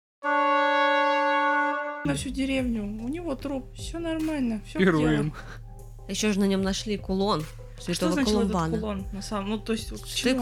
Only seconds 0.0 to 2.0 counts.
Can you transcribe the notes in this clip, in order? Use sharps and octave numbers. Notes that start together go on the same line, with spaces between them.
D4 C#5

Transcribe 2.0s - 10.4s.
на всю деревню. У него труп. Все нормально. Все Пируем. Еще же на нем нашли кулон святого значит Колумбана. этот кулон? На самом, ну то есть вот Святой он?